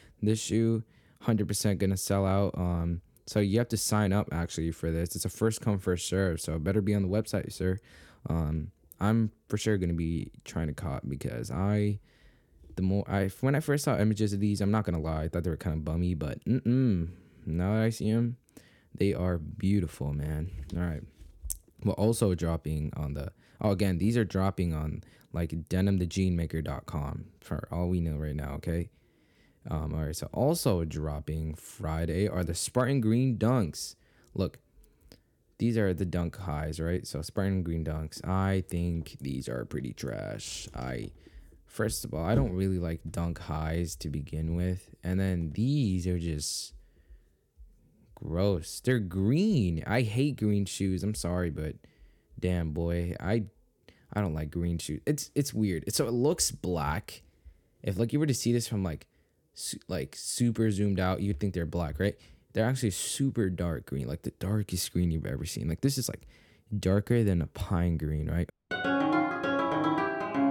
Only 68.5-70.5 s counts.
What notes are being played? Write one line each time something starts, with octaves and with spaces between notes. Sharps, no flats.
F#5
C#4
D#3
F4
G#4
C#4
E4
D#3
E4
G4
G#3
C#3